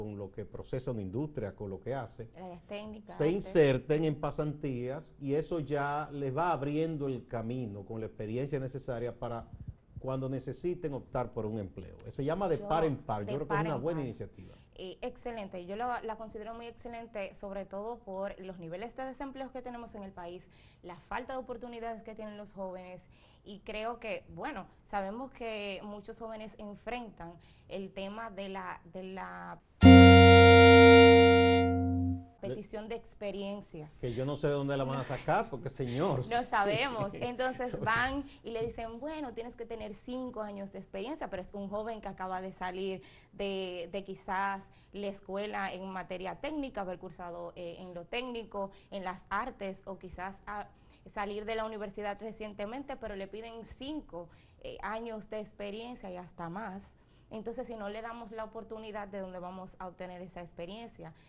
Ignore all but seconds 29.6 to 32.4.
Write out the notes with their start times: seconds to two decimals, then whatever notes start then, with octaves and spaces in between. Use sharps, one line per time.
29.83 F#2 C4 A#4 F5